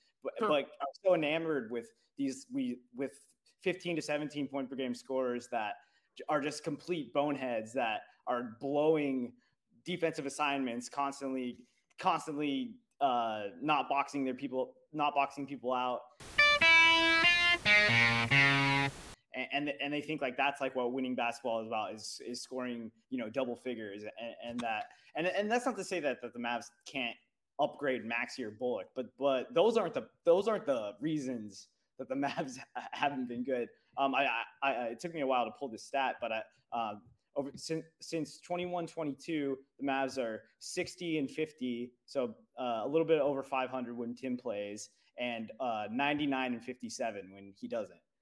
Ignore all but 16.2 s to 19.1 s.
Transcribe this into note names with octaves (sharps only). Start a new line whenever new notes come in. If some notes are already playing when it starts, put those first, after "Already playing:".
D5
E4
F4
G#3
A#2
C#3